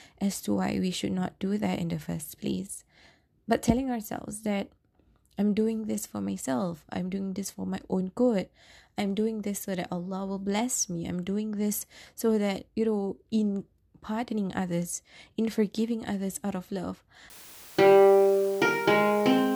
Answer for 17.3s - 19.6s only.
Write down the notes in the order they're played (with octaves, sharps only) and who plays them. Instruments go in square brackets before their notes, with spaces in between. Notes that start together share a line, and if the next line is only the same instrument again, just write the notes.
[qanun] G3
A#4
G#3
C4